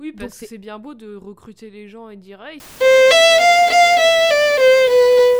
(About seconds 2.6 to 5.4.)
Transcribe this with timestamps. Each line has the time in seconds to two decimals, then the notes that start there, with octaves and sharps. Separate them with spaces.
2.82 C5
3.11 E5
3.41 F5
3.70 F5
4.00 E5
4.30 D5
4.60 C5
4.90 B4